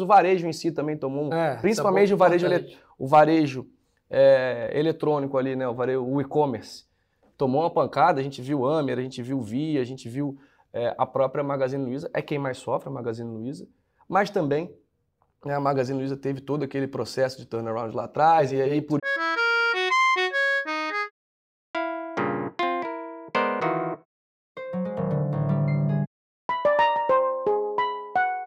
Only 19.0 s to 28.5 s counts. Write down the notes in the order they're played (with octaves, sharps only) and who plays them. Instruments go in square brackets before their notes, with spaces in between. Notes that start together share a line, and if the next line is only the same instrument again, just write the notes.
[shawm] C#5
E4
A#4
F#4
C6
F#4
C#5
D#4
G#4
[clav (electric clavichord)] E4 F5
G2 A#2 C#3
C4 F4
E4 A#4
G#3 B3 A#4 C5 D5
D#3 E3 F4 F#4 A#4
[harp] C5
F#3
G#3
D#1
D3
A1
G3
C7
G#4
[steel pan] B5
D5
A#5
A#5
C5
G#4
B5
F#5